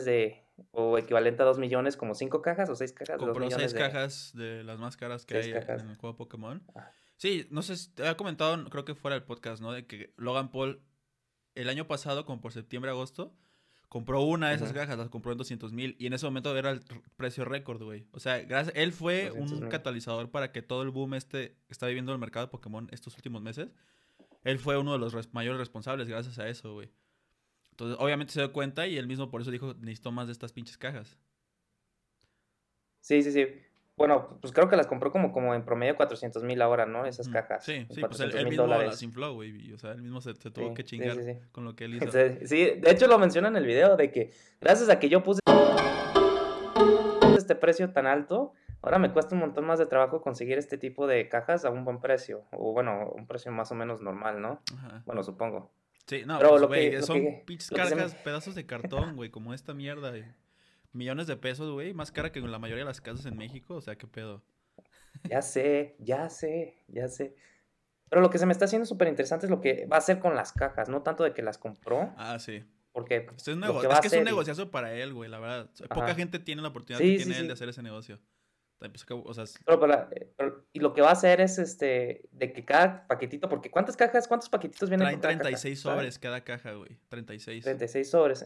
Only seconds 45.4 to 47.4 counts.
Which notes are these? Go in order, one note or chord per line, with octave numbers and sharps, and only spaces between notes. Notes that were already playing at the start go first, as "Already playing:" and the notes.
E3 G#3 C#4 D4 E4 C#5
G5 G#5 C6 C#6
E4 G4 E5
A3 G#4
G#2 C3 D#3 G#3 A3